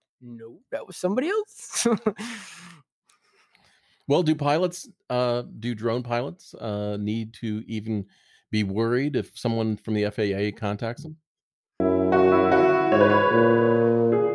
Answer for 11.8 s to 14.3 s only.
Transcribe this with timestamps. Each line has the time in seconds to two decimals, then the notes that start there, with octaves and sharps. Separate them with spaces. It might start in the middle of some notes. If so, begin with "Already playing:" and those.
Already playing: F#2 E4
12.12 F#4
12.32 E4
12.52 F#4
12.91 G#2 C#5
13.01 B4
13.10 C#5
13.31 A#2
14.12 G#4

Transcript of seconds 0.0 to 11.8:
no, that was somebody else. well, do pilots, uh, do drone pilots uh, need to even be worried if someone from the FAA contacts them?